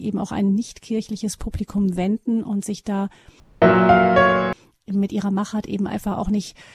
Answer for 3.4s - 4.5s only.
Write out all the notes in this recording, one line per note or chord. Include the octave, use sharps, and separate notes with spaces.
A#2 F#3 A#3 E5
F5
C#5